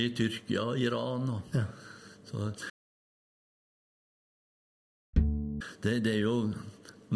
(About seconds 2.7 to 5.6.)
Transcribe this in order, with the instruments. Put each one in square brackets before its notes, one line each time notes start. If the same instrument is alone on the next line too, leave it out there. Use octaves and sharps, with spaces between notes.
[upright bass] D2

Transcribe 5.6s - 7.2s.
det, det er jo de